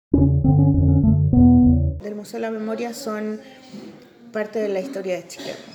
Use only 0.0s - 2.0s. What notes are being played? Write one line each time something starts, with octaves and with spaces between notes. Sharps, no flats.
E2 C#3 C#4
G2 D3 C4
C#4
F2 D3 C#4
C#4
F#2 D3 A3
E2 B2 B3
E2 C#3